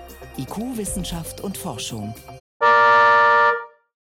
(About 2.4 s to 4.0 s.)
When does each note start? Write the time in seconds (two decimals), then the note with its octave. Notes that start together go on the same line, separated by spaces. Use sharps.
2.61 A#4 D5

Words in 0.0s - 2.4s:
IQ, Wissenschaft und Forschung.